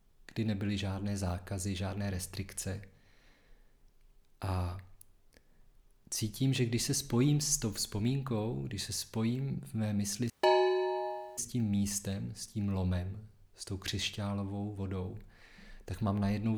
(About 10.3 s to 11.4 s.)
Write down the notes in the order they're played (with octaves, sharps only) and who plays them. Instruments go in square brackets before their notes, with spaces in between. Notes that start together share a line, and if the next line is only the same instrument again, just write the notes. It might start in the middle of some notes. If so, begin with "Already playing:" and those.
[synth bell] F#4 D#5 G#5 A#5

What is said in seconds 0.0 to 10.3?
kdy nebyly žádné zákazy, žádné restrikce. A cítím, že když se spojím s tou vzpomínkou, když se spojím v mé mysli